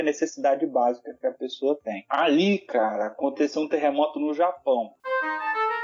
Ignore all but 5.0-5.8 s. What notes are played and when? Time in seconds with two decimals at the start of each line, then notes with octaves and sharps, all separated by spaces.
5.05 C5
5.22 D#4
5.40 A5
5.54 A4
5.70 A#4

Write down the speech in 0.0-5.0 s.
necessidade básica que a pessoa tem. Ali, cara, aconteceu um terremoto no Japão.